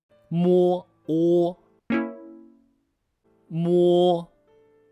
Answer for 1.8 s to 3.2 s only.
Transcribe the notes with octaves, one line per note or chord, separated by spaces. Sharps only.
A#3 C#4 E4